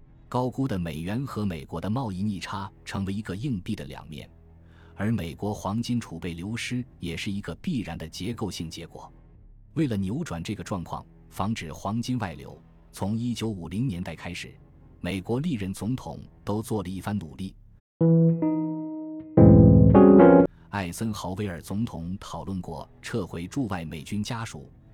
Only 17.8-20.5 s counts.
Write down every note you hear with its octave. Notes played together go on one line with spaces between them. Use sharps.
E3
D#4
C#2 F#2 A2 E3 G#3 C4
G3 C4 C#4 F#4 G#4
F3 C4 C#4 F4 A#4 B4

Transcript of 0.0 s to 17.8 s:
高估的美元和美国的贸易逆差成为一个硬币的两面，而美国黄金储备流失也是一个必然的结构性结果。为了扭转这个状况，防止黄金外流，从1950年代开始，美国历任总统都做了一番努力。